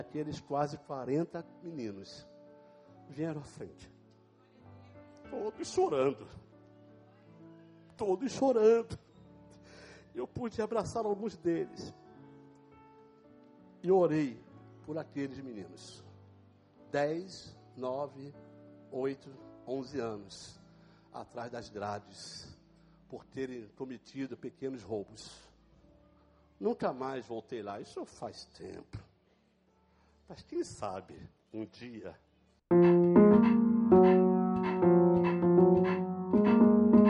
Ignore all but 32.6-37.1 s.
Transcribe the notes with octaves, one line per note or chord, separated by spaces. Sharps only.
F3
G#3
A#3
F#3
F3
F3
F#3
G#3
A#3
G#3
G#3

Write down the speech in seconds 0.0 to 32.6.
aqueles quase 40 meninos vieram à frente todos chorando. Todos chorando. Eu pude abraçar alguns deles. E orei por aqueles meninos. 10, 9, 8, 11 anos atrás das grades por terem cometido pequenos roubos. Nunca mais voltei lá, isso faz tempo. Mas quem sabe um dia